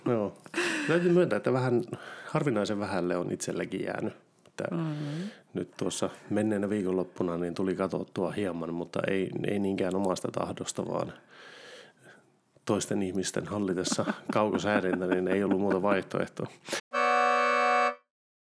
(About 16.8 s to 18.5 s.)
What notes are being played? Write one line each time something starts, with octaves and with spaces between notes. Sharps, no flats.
B3 C#5 D5 F#5 E6 G6